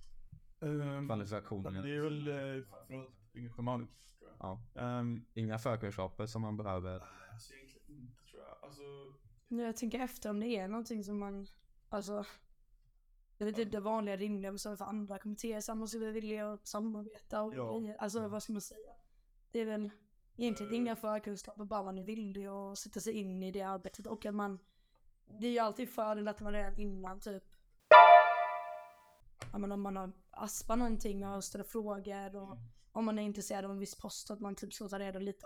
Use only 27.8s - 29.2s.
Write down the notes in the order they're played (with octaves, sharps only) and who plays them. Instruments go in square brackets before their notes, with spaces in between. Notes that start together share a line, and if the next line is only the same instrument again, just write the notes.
[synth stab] D#5 F5 A5 B5 D6